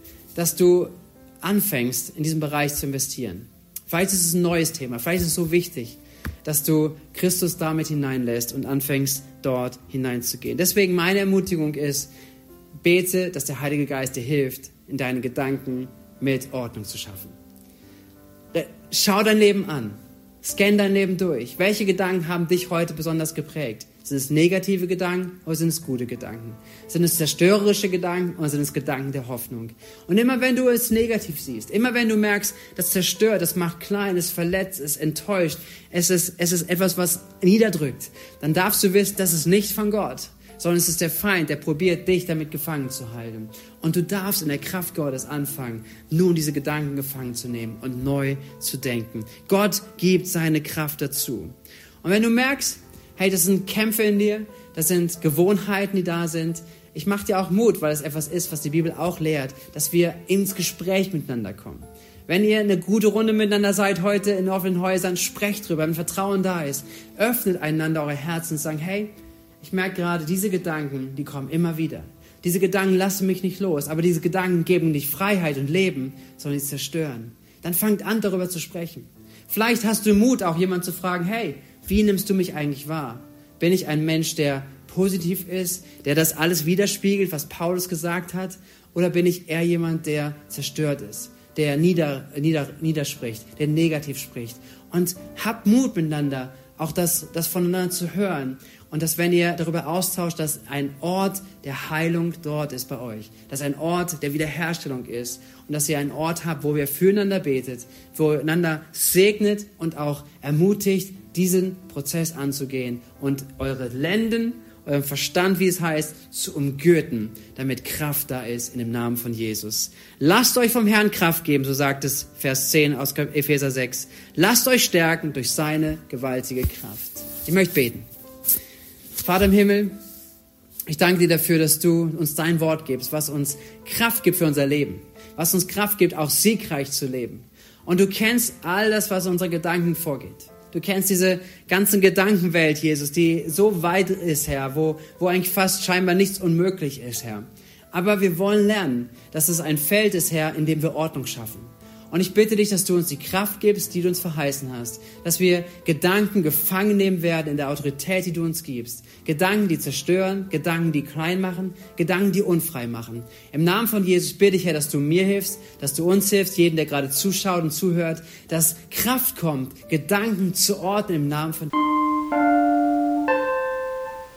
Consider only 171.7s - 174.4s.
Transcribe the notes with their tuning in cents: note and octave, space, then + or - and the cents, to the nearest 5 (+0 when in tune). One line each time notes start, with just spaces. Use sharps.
D#4 -45 C6 +0
D4 +0 F5 +0
C5 -10 A5 +5